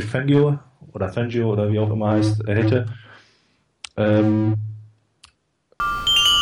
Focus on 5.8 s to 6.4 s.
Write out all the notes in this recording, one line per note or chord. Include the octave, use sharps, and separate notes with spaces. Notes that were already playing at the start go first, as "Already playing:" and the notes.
Already playing: D6 F6
G7
F7
F#7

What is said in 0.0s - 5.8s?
Fangio oder Fangio oder wie auch immer heißt, hätte. Ähm,